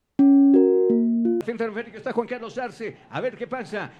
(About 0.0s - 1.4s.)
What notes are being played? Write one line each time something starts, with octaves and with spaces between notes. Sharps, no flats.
C#4
F#4 A#4
A#3
F4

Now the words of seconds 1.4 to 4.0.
Frente al que está Juan Carlos Arce. A ver qué pasa.